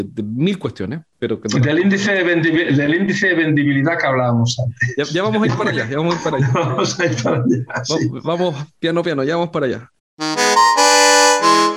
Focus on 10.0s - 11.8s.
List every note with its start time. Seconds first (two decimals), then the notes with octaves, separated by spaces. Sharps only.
10.20 D#3
10.36 G#3 B3
10.56 A#5 C6
10.77 D4 B4 G#5
11.42 E3 G#3 C6